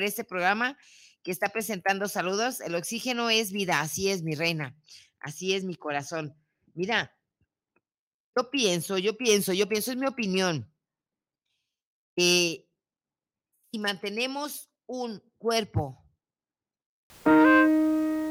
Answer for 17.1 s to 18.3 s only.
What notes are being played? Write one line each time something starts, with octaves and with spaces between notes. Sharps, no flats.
D#4 A#4
C5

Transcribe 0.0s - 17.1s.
este programa que está presentando saludos. El oxígeno es vida, así es mi reina, así es mi corazón. Mira, yo pienso, yo pienso, yo pienso, es mi opinión. Eh, si mantenemos un cuerpo